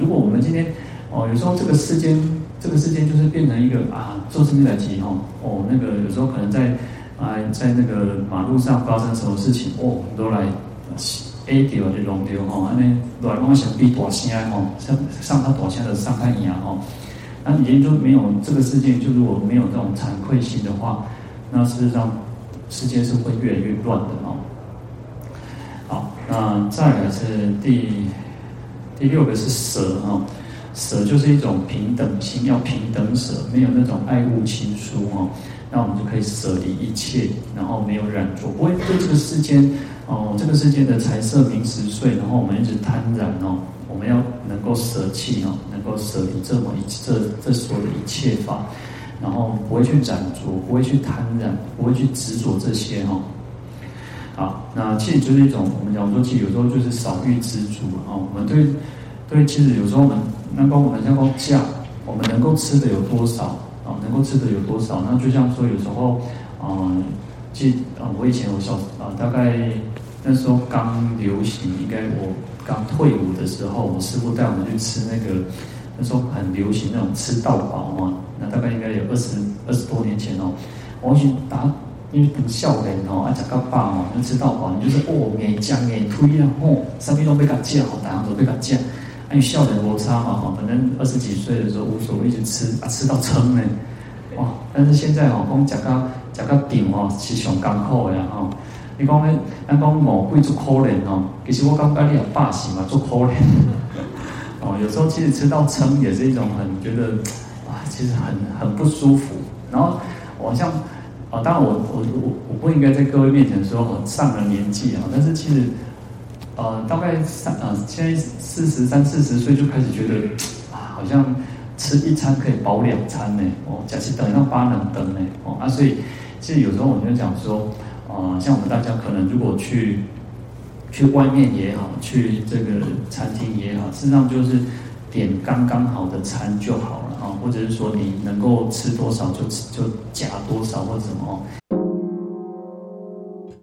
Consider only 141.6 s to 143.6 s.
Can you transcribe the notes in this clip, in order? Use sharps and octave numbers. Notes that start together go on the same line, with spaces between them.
F3 F#3 G#3 D#4 C5